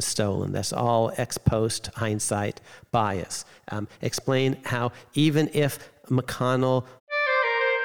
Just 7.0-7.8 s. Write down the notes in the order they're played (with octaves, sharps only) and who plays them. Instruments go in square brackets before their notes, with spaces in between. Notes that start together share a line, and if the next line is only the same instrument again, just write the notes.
[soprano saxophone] D5
C5
A#4
C5